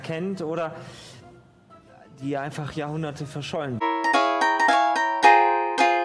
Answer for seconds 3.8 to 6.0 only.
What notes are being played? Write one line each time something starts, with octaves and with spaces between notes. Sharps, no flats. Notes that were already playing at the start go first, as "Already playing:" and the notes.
Already playing: E4 A#4 C#5
A#5
E4 G#4 C#5 F5 G#5
G5 A#5
A#5
E4 G#4 C#5 F5 G#5
G5 A#5
F4 G#4 C5 G5 A#5
F4 G#4 C5